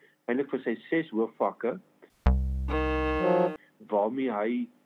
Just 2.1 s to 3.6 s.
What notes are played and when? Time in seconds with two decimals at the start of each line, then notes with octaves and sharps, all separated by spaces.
2.26 C2
2.69 D#3
3.19 F3 F#3